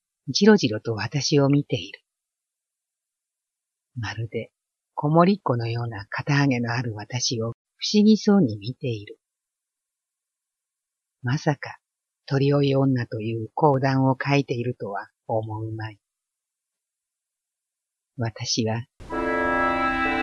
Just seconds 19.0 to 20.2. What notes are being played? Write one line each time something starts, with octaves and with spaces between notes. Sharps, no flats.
F2 D3 C4 E4
D3